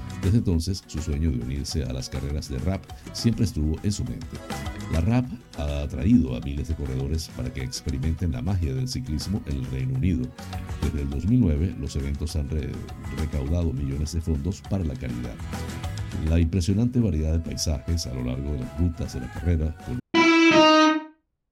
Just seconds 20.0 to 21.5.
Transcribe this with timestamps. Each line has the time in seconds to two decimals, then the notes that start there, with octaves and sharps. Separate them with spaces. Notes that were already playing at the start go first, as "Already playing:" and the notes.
20.15 E4
20.51 D#4